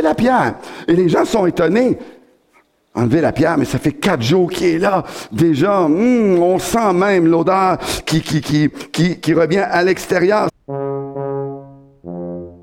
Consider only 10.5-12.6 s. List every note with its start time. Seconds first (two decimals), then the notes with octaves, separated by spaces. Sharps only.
10.69 C#3
11.15 C#3
12.04 F2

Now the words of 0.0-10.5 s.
la pierre. Et les gens sont étonnés. Enlever la pierre, mais ça fait quatre jours qu'il est là. Déjà, hmm, on sent même l'odeur qui, revient à l'extérieur.